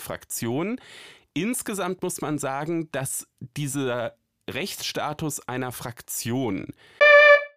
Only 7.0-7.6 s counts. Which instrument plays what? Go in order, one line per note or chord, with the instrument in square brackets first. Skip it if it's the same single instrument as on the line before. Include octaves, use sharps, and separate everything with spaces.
[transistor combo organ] D5